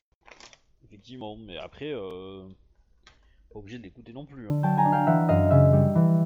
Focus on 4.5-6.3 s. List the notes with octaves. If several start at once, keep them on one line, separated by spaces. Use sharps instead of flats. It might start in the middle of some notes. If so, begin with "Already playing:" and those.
Already playing: D3 D4
F#3 G5 A5
G#5 A#5
D4
F5 G5
E3 E5 F#5
F#2 D#5 F5
C#3 E5
G3
E3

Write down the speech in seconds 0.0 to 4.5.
Effectivement, mais après, euh, pas obligé de l'écouter non plus.